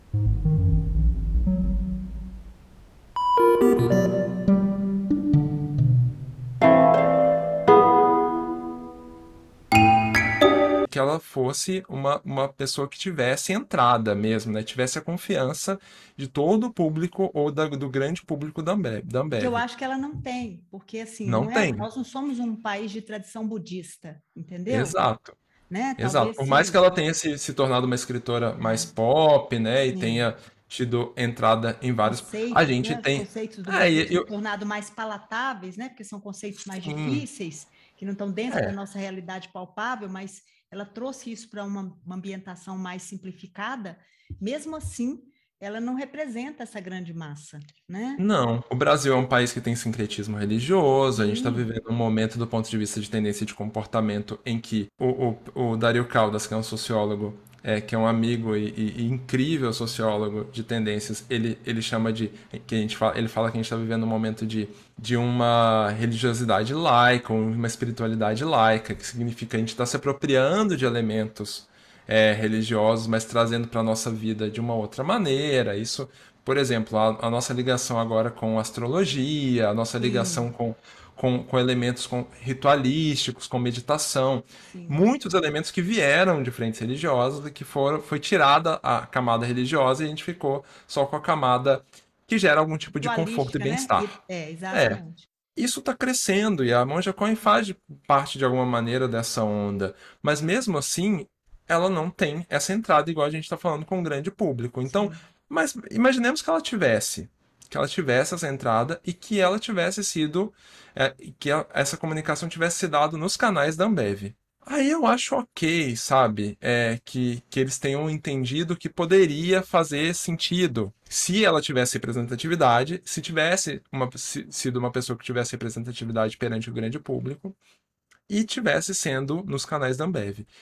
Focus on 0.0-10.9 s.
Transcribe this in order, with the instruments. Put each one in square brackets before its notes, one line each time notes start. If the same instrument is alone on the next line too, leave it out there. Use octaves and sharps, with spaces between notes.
[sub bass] G#2
G#1
D#3
F#2
G#1
A#1
G#1
B1
F#3
G#1
[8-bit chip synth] B5
F4 A#4
B3 G4
B2 F4
F#3 D5
[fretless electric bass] G3
D4
D3
B2
[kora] E3 A3 [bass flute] C4 [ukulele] F5
[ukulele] C5 F5 [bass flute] D5
[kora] B3 [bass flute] E4 [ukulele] G#4
[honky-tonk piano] A2 F7 [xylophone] G5 D#7
[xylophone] G#6 C#7 D7 [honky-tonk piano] B6
[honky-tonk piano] D4 G4 [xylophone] D5 D#6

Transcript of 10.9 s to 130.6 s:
que ela fosse uma, uma pessoa que tivesse entrada mesmo, né? Tivesse a confiança de todo o público ou da, do grande público da Ambev. Da Ambev. Eu acho que ela não tem, porque assim, não, não é, tem. nós não somos um país de tradição budista, entendeu? Exato. Né? Exato. Por mais que ela tenha se, se tornado uma escritora mais pop, né? E Sim. tenha tido entrada em vários. Conceitos, a gente né? tem. Os conceitos do é, eu... tornado mais palatáveis, né? Porque são conceitos mais Sim. difíceis, que não estão dentro é. da nossa realidade palpável, mas ela trouxe isso para uma, uma ambientação mais simplificada, mesmo assim, ela não representa essa grande massa, né? Não, o Brasil é um país que tem sincretismo religioso, a gente está vivendo um momento do ponto de vista de tendência de comportamento em que o, o, o Dario Caldas, que é um sociólogo, é, que é um amigo e, e, e, incrível sociólogo de tendências, ele, ele chama de. que a gente fala, ele fala que a gente está vivendo um momento de, de uma religiosidade laica, uma espiritualidade laica, que significa que a gente está se apropriando de elementos é, religiosos, mas trazendo para a nossa vida de uma outra maneira. Isso, por exemplo, a, a nossa ligação agora com astrologia, a nossa ligação com com, com elementos com, ritualísticos, com meditação. Sim. Muitos elementos que vieram de frentes religiosas e que foram, foi tirada a camada religiosa e a gente ficou só com a camada que gera algum tipo de conforto e né? bem-estar. Né? É, exatamente. É. Isso está crescendo e a Monja Coin faz parte de alguma maneira dessa onda, mas mesmo assim ela não tem essa entrada igual a gente está falando com o grande público. Então, Sim. mas imaginemos que ela tivesse que ela tivesse essa entrada e que ela tivesse sido, é, que essa comunicação tivesse se dado nos canais da Ambev. Aí eu acho ok, sabe? É, que, que eles tenham entendido que poderia fazer sentido se ela tivesse representatividade, se tivesse uma, se, sido uma pessoa que tivesse representatividade perante o grande público e tivesse sendo nos canais da Ambev.